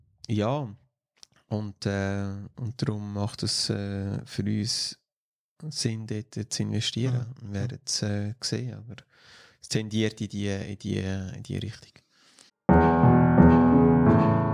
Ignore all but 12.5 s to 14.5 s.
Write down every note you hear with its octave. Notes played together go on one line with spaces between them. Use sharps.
E2
B2
E2
C#3
A2